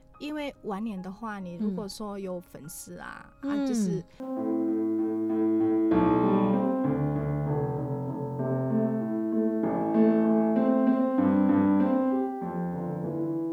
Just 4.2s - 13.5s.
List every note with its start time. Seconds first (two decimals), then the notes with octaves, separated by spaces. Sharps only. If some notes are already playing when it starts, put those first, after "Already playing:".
Already playing: C4
4.37 A2
4.68 A2
4.99 A2
5.30 A2
5.60 A2
5.91 B1
6.23 G3
6.53 C4
6.84 D2
7.16 D2
7.46 F1
7.77 F1
8.08 F1
8.39 C3
8.70 A3
9.01 A2
9.32 A3
9.63 A1
9.94 A3
10.25 A3
10.56 C4
10.87 C4
11.18 G2
11.49 G2
11.80 C4
12.11 G4
12.41 F2
12.73 G1
13.04 E3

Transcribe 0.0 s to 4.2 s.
因为晚年的话，你如果说有粉丝啊，啊，就是